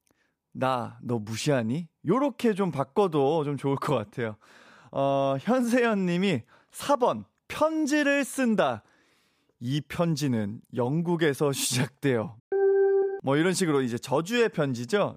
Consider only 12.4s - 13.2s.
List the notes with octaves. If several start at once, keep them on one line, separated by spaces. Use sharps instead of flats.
G4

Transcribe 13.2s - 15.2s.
뭐 이런 식으로 이제 저주의 편지죠.